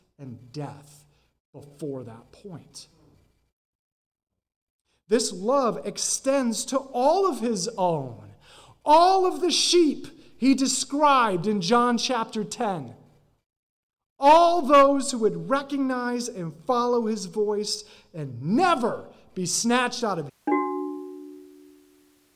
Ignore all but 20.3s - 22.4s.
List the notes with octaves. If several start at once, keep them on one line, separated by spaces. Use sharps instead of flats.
D4 F#4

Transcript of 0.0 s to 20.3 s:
and death before that point. This love extends to all of his own, all of the sheep he described in John chapter 10. All those who would recognize and follow his voice and never be snatched out of